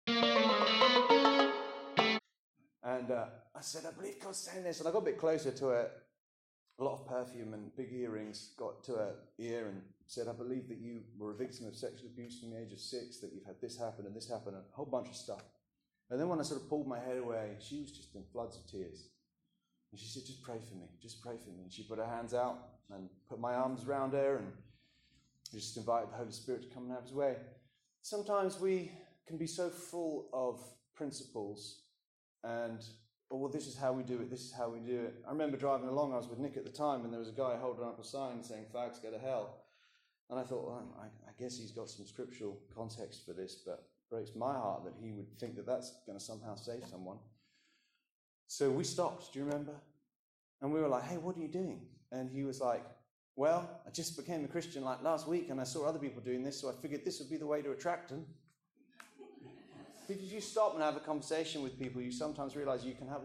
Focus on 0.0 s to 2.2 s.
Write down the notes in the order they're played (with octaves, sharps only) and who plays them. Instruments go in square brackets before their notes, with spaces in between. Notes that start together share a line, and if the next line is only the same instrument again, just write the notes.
[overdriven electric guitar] A#3
[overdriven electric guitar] A#3 [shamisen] D5
[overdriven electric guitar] A3 [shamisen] C#5
[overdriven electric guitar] G#3 [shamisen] C5
[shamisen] C#5
[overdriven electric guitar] A3
[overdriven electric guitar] B3 [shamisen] C5
[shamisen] B4
[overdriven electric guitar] C#4 [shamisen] A#4
[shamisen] A4
G#4
[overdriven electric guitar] A3 [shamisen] G4